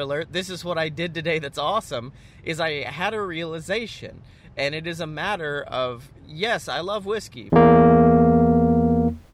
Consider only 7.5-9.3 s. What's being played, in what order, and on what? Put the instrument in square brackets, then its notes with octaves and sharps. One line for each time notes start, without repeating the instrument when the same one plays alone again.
[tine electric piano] E2 A#3